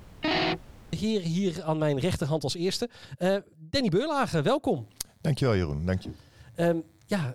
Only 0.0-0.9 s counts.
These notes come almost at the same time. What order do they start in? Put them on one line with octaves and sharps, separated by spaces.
D#4 E4 F#4 E3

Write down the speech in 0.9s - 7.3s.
heer hier aan mijn rechterhand als eerste. Danny Beurlagen, welkom. Dankjewel Jeroen, dank je. Ehm, ja,